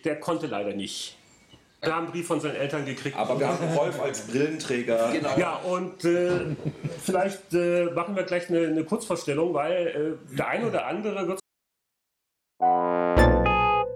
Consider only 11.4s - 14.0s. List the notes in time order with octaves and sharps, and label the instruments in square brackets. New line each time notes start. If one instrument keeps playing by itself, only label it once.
[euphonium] F2 [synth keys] F#5 B5
[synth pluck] B1 A#2 A6 [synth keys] B4 C5 A5
[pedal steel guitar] G#4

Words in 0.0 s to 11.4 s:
Der konnte leider nicht. Wir haben einen Brief von seinen Eltern gekriegt. Aber wir haben Rolf als Brillenträger. Genau. Ja, und äh, vielleicht äh, machen wir gleich eine, eine Kurzvorstellung, weil äh, der eine oder andere wird